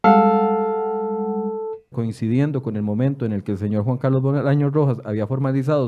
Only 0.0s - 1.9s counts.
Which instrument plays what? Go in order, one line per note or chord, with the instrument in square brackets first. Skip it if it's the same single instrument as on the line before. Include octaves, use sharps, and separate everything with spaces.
[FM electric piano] G3 G#3 F#5 [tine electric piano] A4 [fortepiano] F5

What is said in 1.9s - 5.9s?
coincidiendo con el momento en el que el señor Juan Carlos Bolaños Rojas había formalizado